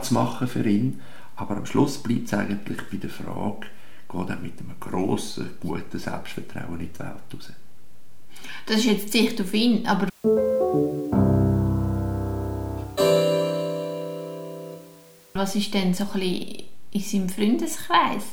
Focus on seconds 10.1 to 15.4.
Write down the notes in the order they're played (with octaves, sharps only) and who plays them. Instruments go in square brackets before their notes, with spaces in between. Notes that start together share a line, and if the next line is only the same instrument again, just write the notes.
[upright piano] A3
C5
F#4
D3
[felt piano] C2 G2
[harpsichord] E3 C4 D4 G4 D5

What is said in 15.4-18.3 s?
was ist denn so ein bisschen in seinem Freundeskreis?